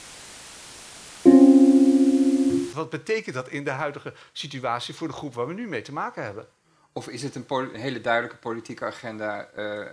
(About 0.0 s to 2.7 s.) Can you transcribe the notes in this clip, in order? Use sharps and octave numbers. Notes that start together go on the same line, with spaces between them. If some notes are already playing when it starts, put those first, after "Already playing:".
C4 C#4 F4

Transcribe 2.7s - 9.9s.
Wat betekent dat in de huidige situatie voor de groep waar we nu mee te maken hebben? Of is het een, een hele duidelijke politieke agenda? Uh,